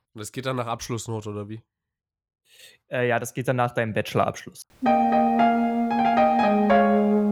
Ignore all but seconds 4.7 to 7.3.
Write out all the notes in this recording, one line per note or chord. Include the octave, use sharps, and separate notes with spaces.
C4
A#3 D#5 G5
D#5 G5
F5 G#5
G#5
G5
F5 G#5
D#5 G5
G#5
G#3 D#5 G5
C#5 F5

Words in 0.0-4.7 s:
Und das geht dann nach Abschlussnote oder wie? Äh, ja, das geht dann nach deinem Bachelorabschluss.